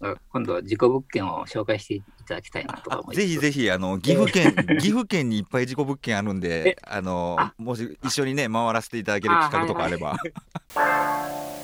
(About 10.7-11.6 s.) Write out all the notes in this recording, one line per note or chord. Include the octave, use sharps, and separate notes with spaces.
D3 F3 A3 C#5
C5
C#5